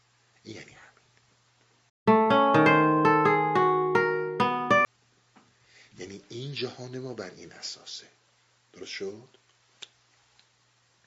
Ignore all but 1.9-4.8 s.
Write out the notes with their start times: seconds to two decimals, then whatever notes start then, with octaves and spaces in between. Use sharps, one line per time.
2.07 A3
2.30 C#4
2.54 D#3
2.66 C5
3.05 A4
3.25 G#4
3.55 F#4
3.95 A#4
4.40 B3
4.70 D5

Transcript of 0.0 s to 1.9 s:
یعنی همین.